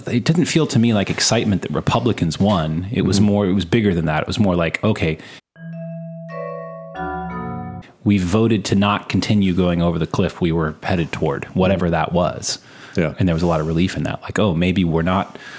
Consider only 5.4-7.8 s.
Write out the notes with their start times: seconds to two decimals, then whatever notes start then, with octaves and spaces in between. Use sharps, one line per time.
5.56 E3
5.73 E5
6.29 B4 C#5 D5 E5 C#6 A#6
6.95 D2 F3 D4 F#4 B5 F6
7.29 G2 C3 A#3 A4 F#5 D#6